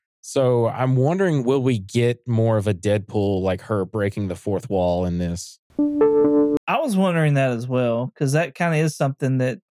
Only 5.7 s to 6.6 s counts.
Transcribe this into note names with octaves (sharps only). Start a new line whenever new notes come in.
D4
A4
D4